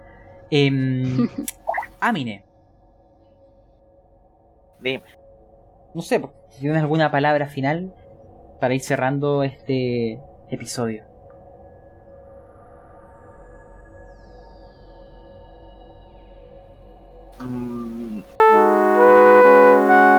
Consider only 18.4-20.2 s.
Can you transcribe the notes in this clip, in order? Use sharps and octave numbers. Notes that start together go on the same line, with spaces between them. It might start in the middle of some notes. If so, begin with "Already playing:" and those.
Already playing: A4
G#3 D#4 F#4
B4
G#3 C#4 F#4
F#5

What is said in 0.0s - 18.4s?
Em, Amine, Dime. no sé, si tienes alguna palabra final para ir cerrando este episodio. Mm,